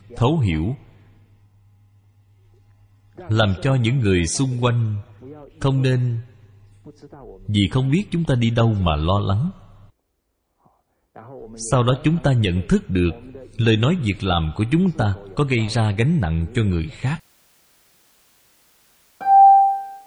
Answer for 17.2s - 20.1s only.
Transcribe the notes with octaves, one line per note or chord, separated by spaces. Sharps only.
G5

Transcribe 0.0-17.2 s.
Thấu hiểu. Làm cho những người xung quanh Không nên vì không biết chúng ta đi đâu mà lo lắng. Sau đó chúng ta nhận thức được lời nói việc làm của chúng ta có gây ra gánh nặng cho người khác